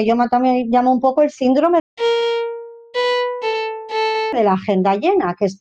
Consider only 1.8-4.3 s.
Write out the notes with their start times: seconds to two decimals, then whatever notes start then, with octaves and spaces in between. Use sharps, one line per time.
1.99 A#4
2.95 B4
3.43 A4
3.91 A4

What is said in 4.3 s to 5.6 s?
de la agenda llena, que es